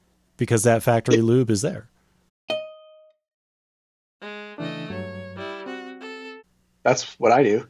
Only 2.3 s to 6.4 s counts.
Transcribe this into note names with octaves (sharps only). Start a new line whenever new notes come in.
D#5
G#3
C#3 E3 A3 D4 D#5
G2 F#3 C#5
G3 E4
C4 F#4
A4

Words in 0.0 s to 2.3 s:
because that factory lube is there?